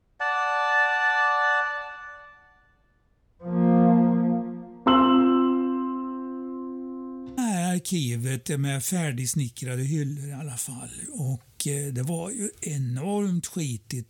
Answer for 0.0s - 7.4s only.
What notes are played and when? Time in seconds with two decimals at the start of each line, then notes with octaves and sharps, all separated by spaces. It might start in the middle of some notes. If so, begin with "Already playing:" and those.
0.20 D5 F#5 A5
3.44 F3 A#3
4.86 C4 F4 C6 E6 F#7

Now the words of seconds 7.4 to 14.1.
här arkivet med färdigsnickrade hyllor i alla fall och det var ju enormt skitigt.